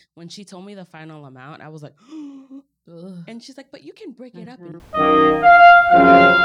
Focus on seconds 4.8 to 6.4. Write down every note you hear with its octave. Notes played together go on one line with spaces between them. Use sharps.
F#2 D#3 A#3 D#5
F5
F#2 C#3 F3 C4 F5